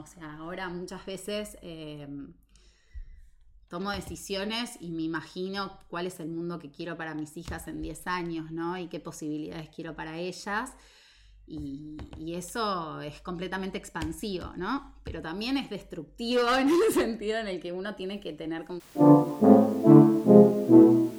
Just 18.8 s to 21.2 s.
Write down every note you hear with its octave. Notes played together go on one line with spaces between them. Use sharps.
D3 F3 B3 D4 F4
A2 G#3 C4 F4
D3 A3 E4
C3 F3 G#3
B2 A3 E4